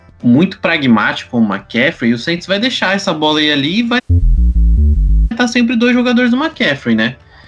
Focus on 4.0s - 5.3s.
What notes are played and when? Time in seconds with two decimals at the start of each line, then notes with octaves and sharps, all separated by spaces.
4.09 F2
4.21 E1
4.37 A#1
4.55 A1
4.77 D2
4.96 G1
5.08 G#1